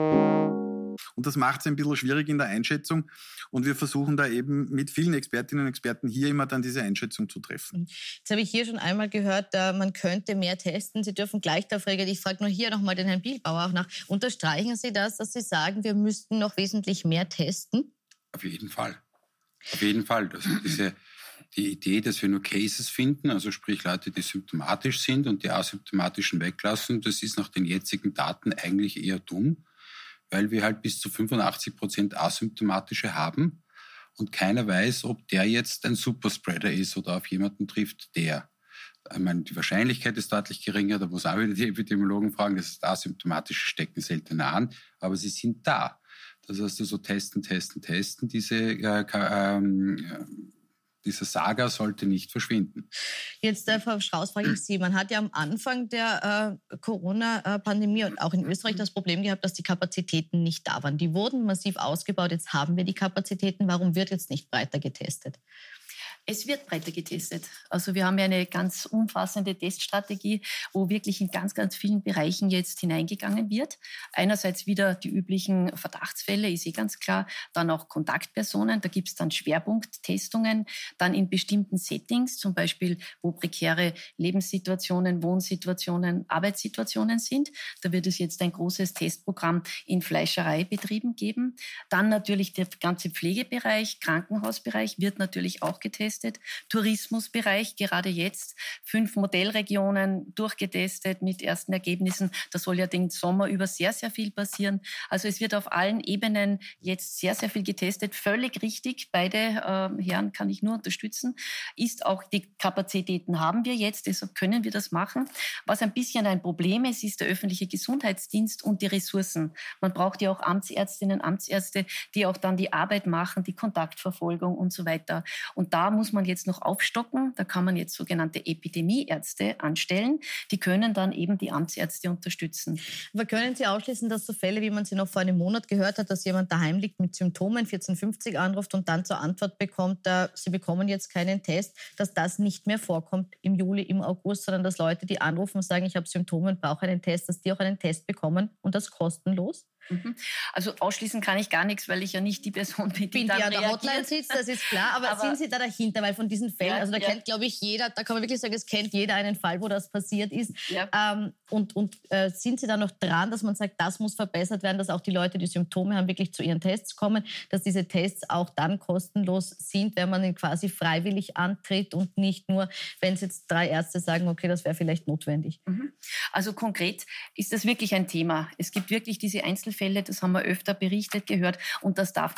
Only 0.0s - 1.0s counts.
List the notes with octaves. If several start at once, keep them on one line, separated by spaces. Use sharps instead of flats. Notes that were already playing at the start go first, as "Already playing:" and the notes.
Already playing: D#3
G#3 C#4 F#4 A#4